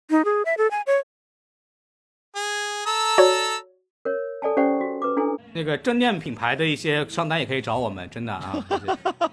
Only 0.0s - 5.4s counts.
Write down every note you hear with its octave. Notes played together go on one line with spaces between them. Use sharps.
D#4
G#4
E5
A4
G#5
C#5
G#4
A4 A#5 E6
F#4 C#5 D5
A#4 C#5
A4 D5 G#5 A5
C#4 G4 C5 D5 F#5 C#6
F#4
B4 D6
D4 E4 A4 G#5